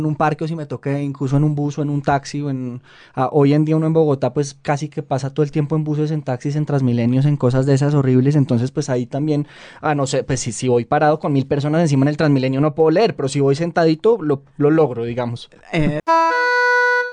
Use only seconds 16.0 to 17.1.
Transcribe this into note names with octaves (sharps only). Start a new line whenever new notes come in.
E4
B4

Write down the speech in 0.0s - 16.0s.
un parque o si me toca incluso en un bus o en un taxi o en... ah, hoy en día uno en Bogotá pues casi que pasa todo el tiempo en buses, en taxis, en transmilenios, en cosas de esas horribles. Entonces pues ahí también, ah no sé, pues si, si voy parado con mil personas encima en el transmilenio no puedo leer, pero si voy sentadito lo, lo logro, digamos. Eh,